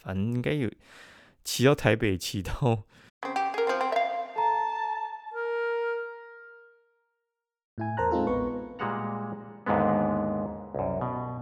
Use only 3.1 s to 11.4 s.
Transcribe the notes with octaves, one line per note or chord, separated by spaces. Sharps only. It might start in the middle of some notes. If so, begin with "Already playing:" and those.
C#3 C4
G4
G#4 A#4
F3 C4
C4
E5 F5
A4 A5 A#5
A#4
A2 E4 G#5
E2 A#4 C5 A5 A#5 F#6
G#3 C4 D#4 F4 A4
A#1 B3 B4 C#6
A#2 G3 G#3 F#4 F#5 A#5
D#2 G#2 D3 G#3 B3
C2 F#2
B2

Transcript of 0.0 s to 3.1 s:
反正应该有骑到台北，骑到